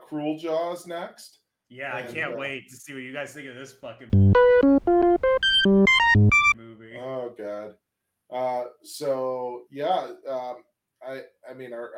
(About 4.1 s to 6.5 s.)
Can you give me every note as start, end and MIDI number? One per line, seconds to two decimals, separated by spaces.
4.13 4.33 43
4.35 4.61 71
4.63 4.78 61
4.87 5.02 65
5.03 5.16 65
5.23 5.37 72
5.43 5.64 91
5.65 5.85 55
5.87 5.98 84
6.00 6.14 82
6.15 6.29 44
6.32 6.51 86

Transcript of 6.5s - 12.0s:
movie. Oh God. Uh, so yeah, um, I I mean our